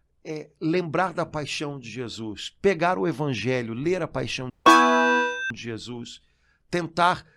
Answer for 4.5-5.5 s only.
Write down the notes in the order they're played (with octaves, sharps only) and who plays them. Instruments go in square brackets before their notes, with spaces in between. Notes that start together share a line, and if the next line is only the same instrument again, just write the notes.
[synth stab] B3 E4 G#5 [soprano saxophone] B4 [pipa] C#6 [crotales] G6 E7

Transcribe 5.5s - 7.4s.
de Jesus, tentar